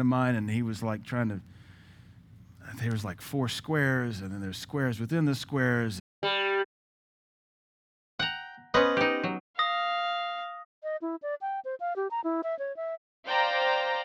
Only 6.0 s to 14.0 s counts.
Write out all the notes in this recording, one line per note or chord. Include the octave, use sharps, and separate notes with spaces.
G3
F#5 G5 A#5
B3 C#4 B4 C5 D#5
D#4 G4
F#3
F5 D#6 A#6
D#5
E4
D5
G5
C5
F5
G4
A#5
E4
E5
C#5
E5
C5 D5 F5 G5 A#5